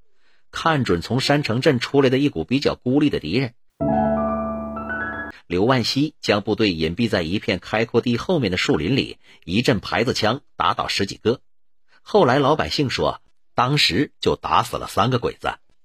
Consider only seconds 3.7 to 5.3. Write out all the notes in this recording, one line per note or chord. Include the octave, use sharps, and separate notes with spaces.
D2 D3 A3 D4 E5
G#5
F#5
E5
D6
D6
E6
F#6
G#6
G#6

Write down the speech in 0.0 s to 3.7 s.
看准从山城镇出来的一股比较孤立的敌人，